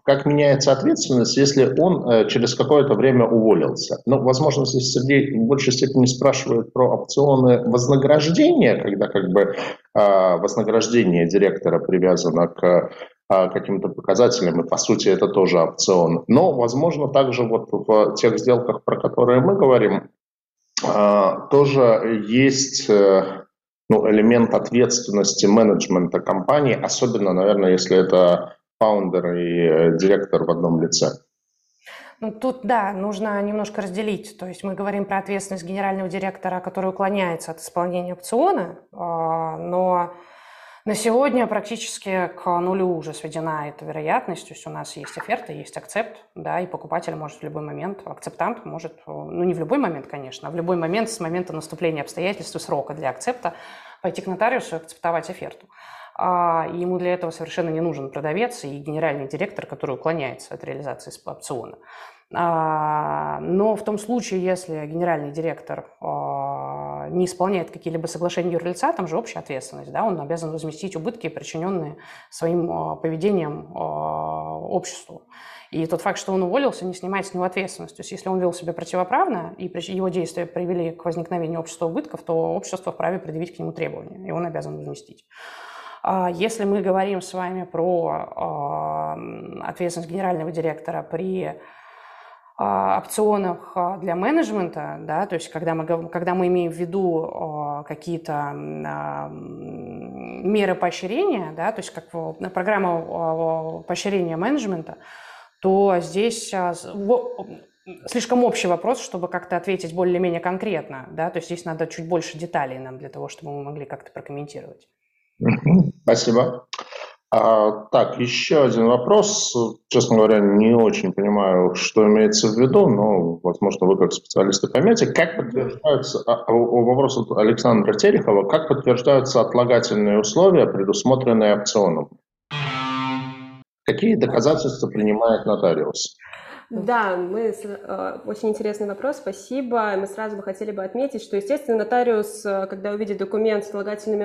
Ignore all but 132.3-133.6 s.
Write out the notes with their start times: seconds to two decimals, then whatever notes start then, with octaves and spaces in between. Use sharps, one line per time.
132.52 D3
132.59 C#3
132.65 C3